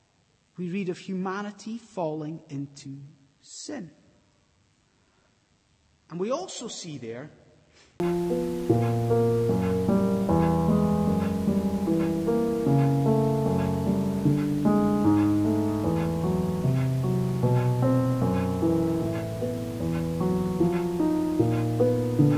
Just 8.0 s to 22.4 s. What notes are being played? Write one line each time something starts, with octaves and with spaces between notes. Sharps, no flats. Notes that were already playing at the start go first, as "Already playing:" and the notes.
Already playing: F3
B3
A#2
A#3
F#2
G3
E2
G#3
F#2
G3
E3
A#3
C#3
A3
F#2
G3
D3
G#3
G#2
A3
E2
F#3
C3
F#3
B2
C4
F#2
E3
A2
B3
E2
F#3
F3
D#4
A#2
B3
D3